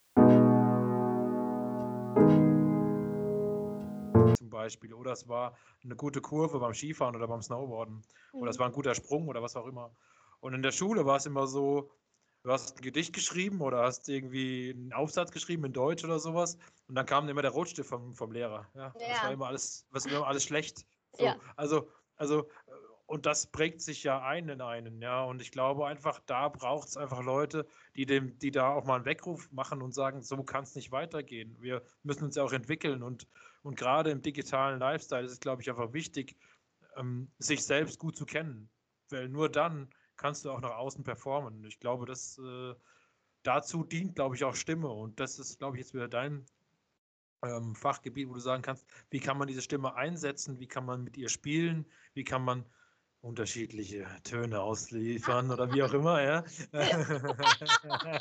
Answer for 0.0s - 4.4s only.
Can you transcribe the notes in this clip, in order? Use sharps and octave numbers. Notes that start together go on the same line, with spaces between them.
B2 G#3 B3 D#4
D#3 G#3 B3 D#4 G#4
A#2 F3 A3